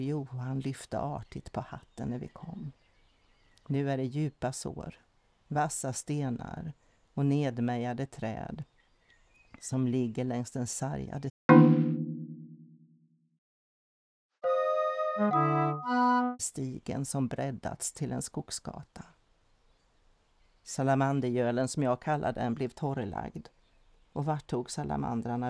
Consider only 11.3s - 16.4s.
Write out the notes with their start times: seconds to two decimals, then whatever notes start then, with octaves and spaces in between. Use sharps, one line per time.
11.49 D#3 E3 A#3 B3 D4 E4
14.44 C5 D#5 F5 D#6
15.18 G#3
15.31 D3 E4 F#5 D#6
15.85 B3 B5 F#6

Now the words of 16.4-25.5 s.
stigen som breddats till en skogsgata. Salamandergölen, som jag kallar den blev torrlagd. Och vart tog salamandrarna